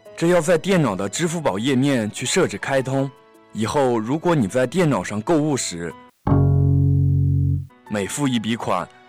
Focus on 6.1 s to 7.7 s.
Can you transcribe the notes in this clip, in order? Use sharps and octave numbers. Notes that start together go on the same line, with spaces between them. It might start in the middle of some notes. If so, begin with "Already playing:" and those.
F#1 C#3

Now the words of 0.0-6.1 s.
这要在电脑的支付宝页面去设置开通。以后，如果你在电脑上购物时，